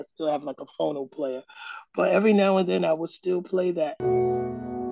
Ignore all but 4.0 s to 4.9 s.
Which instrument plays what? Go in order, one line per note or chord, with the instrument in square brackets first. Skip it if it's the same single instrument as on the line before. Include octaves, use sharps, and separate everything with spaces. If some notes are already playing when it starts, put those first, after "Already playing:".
Already playing: [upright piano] E2 B2 A3 F#4 F#5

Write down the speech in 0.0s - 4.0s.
still have like a phono player, but every now and then I will still play that.